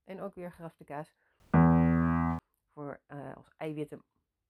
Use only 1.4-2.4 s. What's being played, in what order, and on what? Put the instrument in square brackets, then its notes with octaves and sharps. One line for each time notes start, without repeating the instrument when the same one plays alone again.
[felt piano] E2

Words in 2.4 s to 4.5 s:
voor uh, als eiwitten.